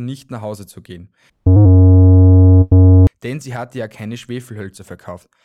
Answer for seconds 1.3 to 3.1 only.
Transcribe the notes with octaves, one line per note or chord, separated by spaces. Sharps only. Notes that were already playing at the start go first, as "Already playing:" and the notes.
F#2
G#2
F#2
F#2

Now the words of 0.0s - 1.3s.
nicht nach Hause zu gehen,